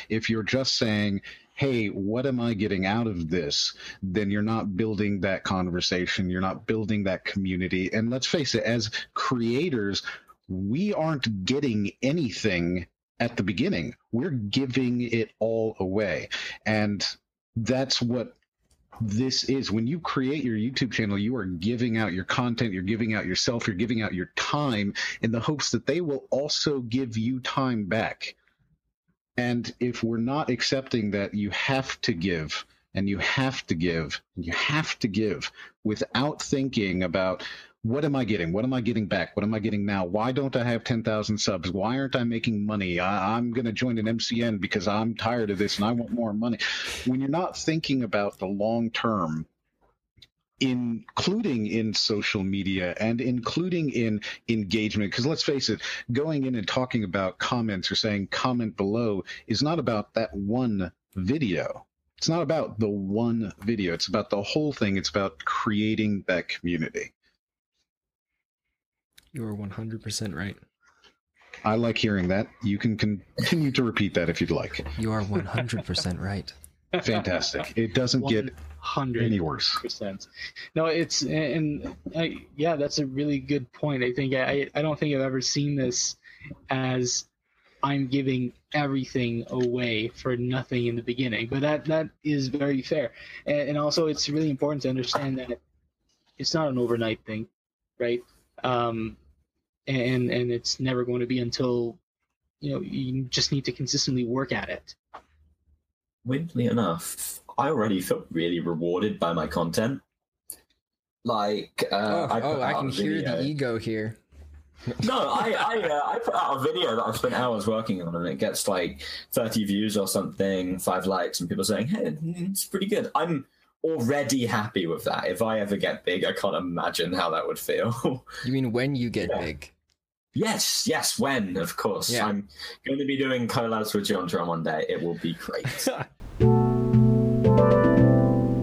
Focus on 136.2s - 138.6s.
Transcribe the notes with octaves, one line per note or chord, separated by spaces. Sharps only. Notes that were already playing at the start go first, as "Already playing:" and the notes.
B2 A3 F#4 A4
B2 A3
B2 G3 A4 C5
B4 D5
B4 D5
C4 E4
B2 G3 C4 E4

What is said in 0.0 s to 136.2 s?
If you're just saying, hey, what am I getting out of this? Then you're not building that conversation. You're not building that community. And let's face it, as creators, we aren't getting anything at the beginning. We're giving it all away. And that's what this is when you create your YouTube channel, you are giving out your content, you're giving out yourself, you're giving out your time in the hopes that they will also give you time back. And if we're not accepting that you have to give and you have to give, and you have to give without thinking about what am I getting? What am I getting back? What am I getting now? Why don't I have 10,000 subs? Why aren't I making money? I, am going to join an MCN because I'm tired of this and I want more money. When you're not thinking about the long term, including in social media and including in engagement. Because let's face it, going in and talking about comments or saying comment below is not about that one video. It's not about the one video. It's about the whole thing. It's about creating that community. You are 100% right. I like hearing that. You can continue to repeat that if you'd like. You are 100% right. Fantastic. It doesn't get any worse. Percent. No, it's and I, yeah, that's a really good point. I think I I don't think I've ever seen this as I'm giving everything away for nothing in the beginning, but that that is very fair. And, and also, it's really important to understand that it's not an overnight thing, right? Um, and and it's never going to be until you know you just need to consistently work at it weirdly enough, I already felt really rewarded by my content. Like, uh, oh, I, oh, I can hear the ego here. no, I I, uh, I put out a video that I've spent hours working on, and it gets like thirty views or something, five likes, and people saying, "Hey, it's pretty good." I'm already happy with that. If I ever get big, I can't imagine how that would feel. you mean when you get yeah. big? Yes, yes, when, of course. Yeah. I'm going to be doing collabs with JonTron one day. It will be great.